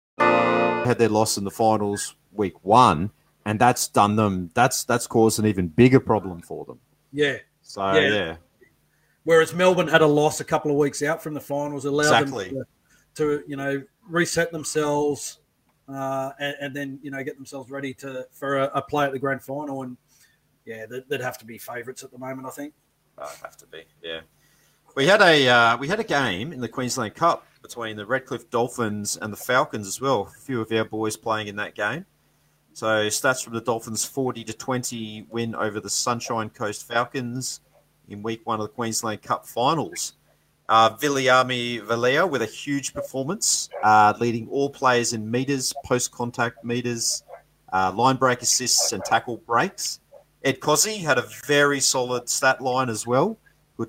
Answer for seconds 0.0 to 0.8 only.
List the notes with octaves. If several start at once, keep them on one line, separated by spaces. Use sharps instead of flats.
F2 A#2 D4 D5 D#6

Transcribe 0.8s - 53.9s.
had their loss in the finals week one, and that's done them. That's that's caused an even bigger problem for them. Yeah. So yeah. yeah. Whereas Melbourne had a loss a couple of weeks out from the finals, allowed exactly. them to, to, you know reset themselves uh, and, and, then you know get themselves ready to for a, a play at the grand final. And yeah, they'd, they'd have to be favourites at the moment, I think. Oh, have to be, yeah. We had a uh, we had a game in the Queensland Cup between the Redcliffe Dolphins and the Falcons as well. A few of our boys playing in that game. So stats from the Dolphins: forty to twenty win over the Sunshine Coast Falcons in Week One of the Queensland Cup Finals. Uh, Viliami Vailea with a huge performance, uh, leading all players in meters, post-contact meters, uh, line break assists, and tackle breaks. Ed Kosi had a very solid stat line as well. Good